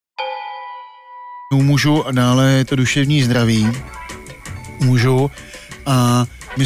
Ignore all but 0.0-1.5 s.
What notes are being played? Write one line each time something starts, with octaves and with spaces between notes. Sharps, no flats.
C5 G#5 A5 B5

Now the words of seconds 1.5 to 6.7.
u mužů a dále je to duševní zdraví u mužů a my